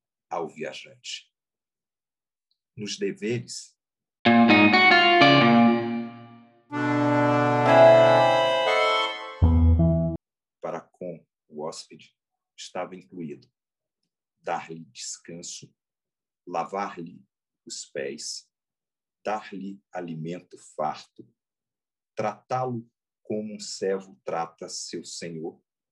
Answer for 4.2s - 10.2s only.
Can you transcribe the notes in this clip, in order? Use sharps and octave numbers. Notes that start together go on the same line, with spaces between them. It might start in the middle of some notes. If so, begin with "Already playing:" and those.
A#2
G#2 D#4
F#4
F4
C#3 D5
A#2
B2 D3 D4
C#4 E4 C5 E5 G5 G#5 B5
A4 D#5 F#5 C6 C#6
E2 A#3 B3
E3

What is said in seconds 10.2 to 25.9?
para com o hóspede estava incluído dar-lhe descanso, lavar-lhe os pés, dar-lhe alimento farto, tratá-lo como um servo trata seu senhor